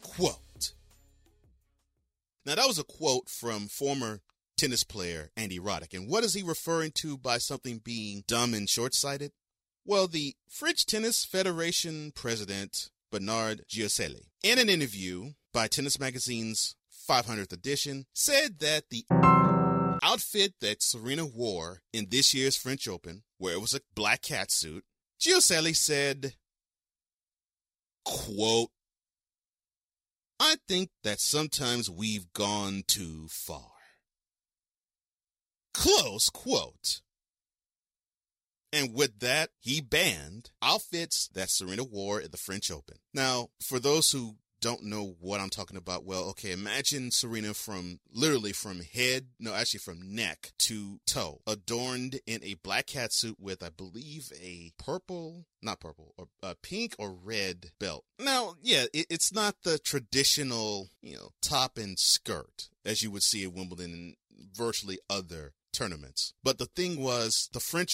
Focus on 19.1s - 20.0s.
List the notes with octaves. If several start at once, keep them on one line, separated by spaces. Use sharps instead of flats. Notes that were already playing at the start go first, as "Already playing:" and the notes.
Already playing: E2 C3 F#3
C6 E6
E2 C3 F#3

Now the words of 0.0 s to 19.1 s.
quote. Now, that was a quote from former tennis player Andy Roddick. And what is he referring to by something being dumb and short sighted? Well, the French Tennis Federation president, Bernard Gioselli, in an interview by Tennis Magazine's 500th edition, said that the